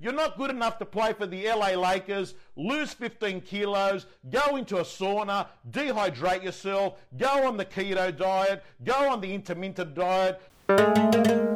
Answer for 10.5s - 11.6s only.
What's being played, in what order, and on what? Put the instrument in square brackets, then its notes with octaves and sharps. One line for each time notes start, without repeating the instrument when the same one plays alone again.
[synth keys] G3
[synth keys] G#3 [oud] A3
[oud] A3
A#3
A3
A#3